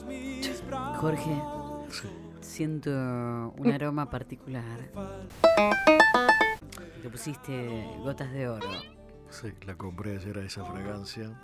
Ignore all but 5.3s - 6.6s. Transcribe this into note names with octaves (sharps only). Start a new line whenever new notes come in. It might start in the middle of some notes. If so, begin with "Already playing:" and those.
E5
G#3
G5
D#4
A5
B3
A5
A4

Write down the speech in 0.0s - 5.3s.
Jorge, Sí. siento un aroma particular.